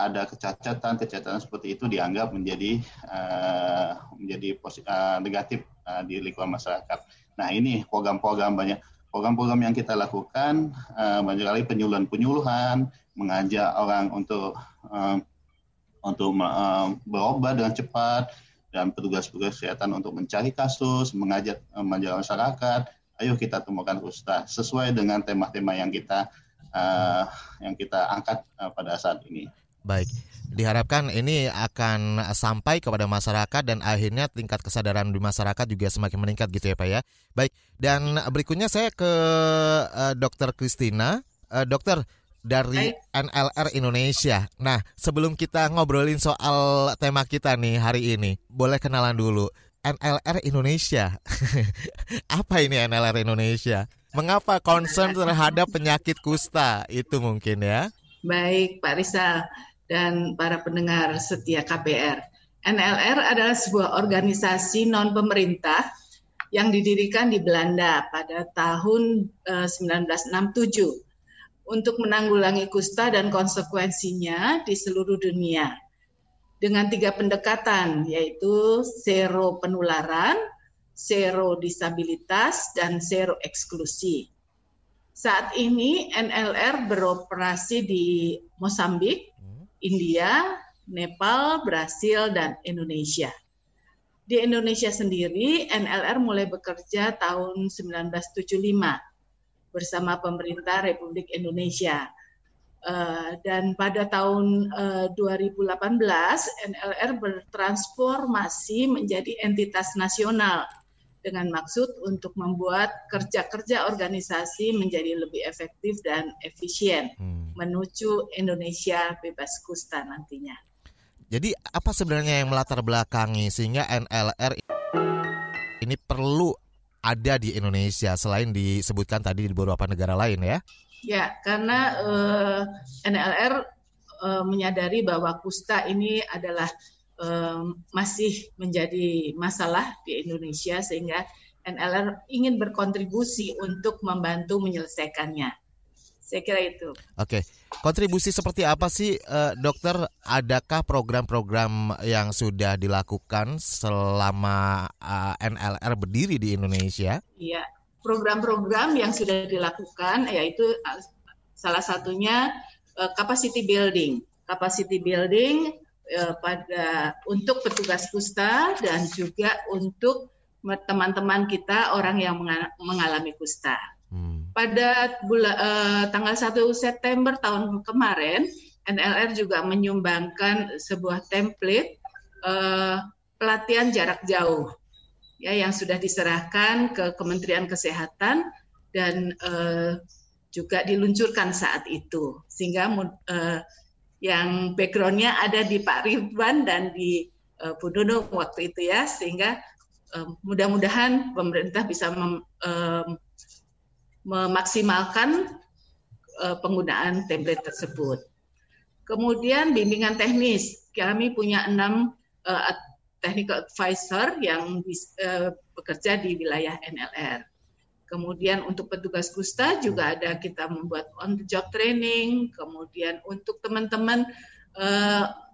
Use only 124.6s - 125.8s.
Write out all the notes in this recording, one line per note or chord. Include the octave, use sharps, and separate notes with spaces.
D5 D#5
E3 F#4 G#4 E6
A#6
B6 E7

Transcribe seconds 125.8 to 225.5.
ini perlu ada di Indonesia selain disebutkan tadi di beberapa negara lain ya? Ya, karena uh, eh, NLR uh, menyadari bahwa kusta ini adalah um, masih menjadi masalah di Indonesia sehingga NLR ingin berkontribusi untuk membantu menyelesaikannya. Saya kira itu. Oke, kontribusi seperti apa sih, uh, dokter? Adakah program-program yang sudah dilakukan selama uh, NLR berdiri di Indonesia? Iya, program-program yang sudah dilakukan yaitu uh, salah satunya uh, capacity building. Capacity building uh, pada untuk petugas kusta dan juga untuk teman-teman kita orang yang mengalami kusta. Hmm. Pada bulan uh, tanggal 1 September tahun kemarin, NLR juga menyumbangkan sebuah template uh, pelatihan jarak jauh ya yang sudah diserahkan ke Kementerian Kesehatan dan uh, juga diluncurkan saat itu sehingga uh, yang backgroundnya ada di Pak Ridwan dan di uh, Bu Dono waktu itu ya sehingga uh, mudah-mudahan pemerintah bisa mem, uh, memaksimalkan uh, penggunaan template tersebut. Kemudian bimbingan teknis, kami punya enam uh, technical advisor yang uh, bekerja di wilayah NLR. Kemudian untuk petugas kusta juga ada kita membuat on the job training. Kemudian untuk teman-teman uh,